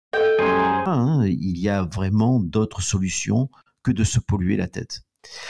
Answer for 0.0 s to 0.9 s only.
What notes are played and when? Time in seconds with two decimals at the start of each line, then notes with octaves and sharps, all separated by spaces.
0.13 A4 D#5 G5
0.39 F#2 G3 G#3 G#4 C5
0.59 A#5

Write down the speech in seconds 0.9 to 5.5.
Hein, il y a vraiment d'autres solutions que de se polluer la tête.